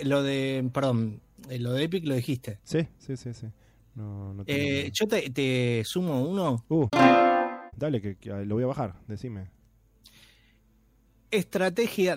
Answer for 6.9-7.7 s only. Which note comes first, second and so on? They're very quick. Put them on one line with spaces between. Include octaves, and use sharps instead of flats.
D4 F4 C4 B3